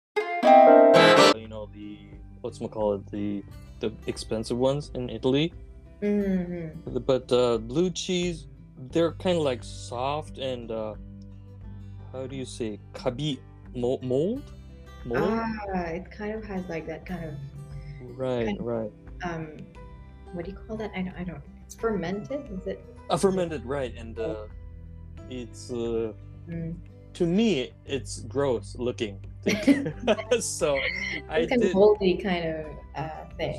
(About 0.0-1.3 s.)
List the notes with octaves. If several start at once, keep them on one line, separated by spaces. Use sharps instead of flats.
F4 G#4
B3 C4 D#4 E4 D#5
D4 A#4 C5
G#2 B2 E3 C5 E6
G2 G3 A3 D4 A#4 D5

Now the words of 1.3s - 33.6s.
you know the what's call it the the expensive ones in Italy. Mhm. But uh, blue cheese, they're kind of like soft and uh, how do you say kabi mo- mold? Mold? ah, it kind of has like that kind of right, right. um, what do you call that? I don't. I don't. It's fermented. Is it? Uh, fermented, right? And uh, it's uh, Mm. to me it's gross looking. so I It's kind did. of moldy kind of uh, thing.